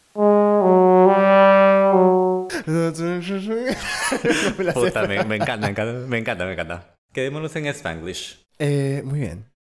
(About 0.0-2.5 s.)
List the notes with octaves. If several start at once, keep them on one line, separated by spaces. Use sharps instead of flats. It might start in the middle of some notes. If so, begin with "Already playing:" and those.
G#3
F#3
G3
F#3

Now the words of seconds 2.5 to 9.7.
Me la sé. Puta, me, me encanta, me encanta, me encanta, me encanta. Quedémonos en Spanglish. Eh, muy bien.